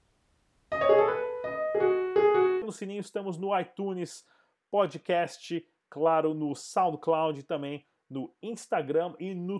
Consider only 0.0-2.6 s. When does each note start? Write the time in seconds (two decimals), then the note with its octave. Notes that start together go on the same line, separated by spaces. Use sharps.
0.72 D#5
0.81 C#5
0.89 G#4
0.98 A4
1.08 B4
1.44 D#5
1.75 G#4
1.80 F#4
2.16 G#4
2.34 F#4